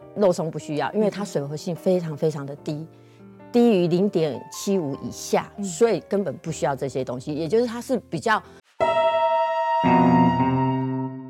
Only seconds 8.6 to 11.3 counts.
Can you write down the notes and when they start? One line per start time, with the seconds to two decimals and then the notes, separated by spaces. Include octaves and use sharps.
8.81 E5 A#5
9.84 F2 B2
10.40 C3